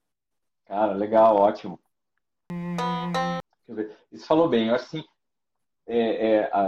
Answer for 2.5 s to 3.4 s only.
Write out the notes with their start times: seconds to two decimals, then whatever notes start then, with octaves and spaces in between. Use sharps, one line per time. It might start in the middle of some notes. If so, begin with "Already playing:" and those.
Already playing: F3
2.78 B3
3.14 C4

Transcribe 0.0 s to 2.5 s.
Cara, legal, ótimo.